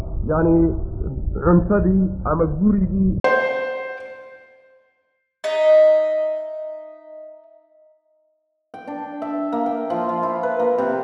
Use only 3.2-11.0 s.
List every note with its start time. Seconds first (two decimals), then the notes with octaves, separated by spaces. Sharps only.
3.24 C5
5.44 D#4 D#5 E5
8.74 G5
8.88 D4
9.22 E5
9.52 A#3
9.66 G5
9.90 F3
10.09 F4
10.23 E4
10.43 B4
10.59 A#3
10.78 C3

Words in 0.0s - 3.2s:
yacni cuntadii ama gurigii.